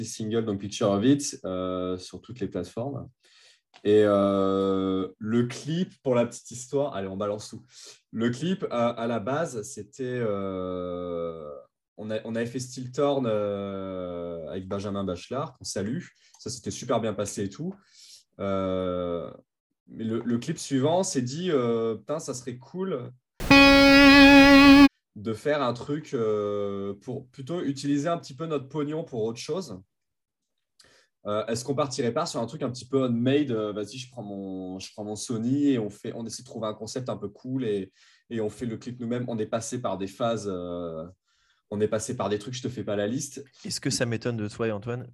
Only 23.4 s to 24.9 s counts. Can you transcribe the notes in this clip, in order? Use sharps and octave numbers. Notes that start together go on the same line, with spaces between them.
C#4